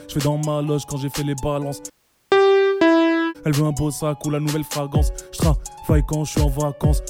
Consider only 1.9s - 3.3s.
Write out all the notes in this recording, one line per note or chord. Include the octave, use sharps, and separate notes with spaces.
G4
E4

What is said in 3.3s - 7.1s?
Elle veut un beau sac ou la nouvelle fragrance. Je travaille quand je suis en vacances.